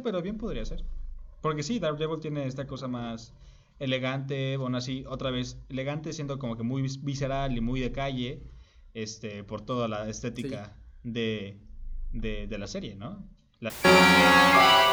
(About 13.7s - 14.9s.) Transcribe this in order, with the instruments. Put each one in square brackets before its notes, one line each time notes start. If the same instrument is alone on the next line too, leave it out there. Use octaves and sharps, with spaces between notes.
[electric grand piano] F2 F#3 [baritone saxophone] C#4 [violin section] D7
[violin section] C5 F#5
[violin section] G4 F#5 B5 [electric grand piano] E5 D6 C7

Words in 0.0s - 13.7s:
pero bien podría ser. Porque sí, Daredevil tiene esta cosa más elegante, bueno, así, otra vez, elegante siendo como que muy visceral y muy de calle, este, por toda la estética de, de, de, la serie, ¿no? La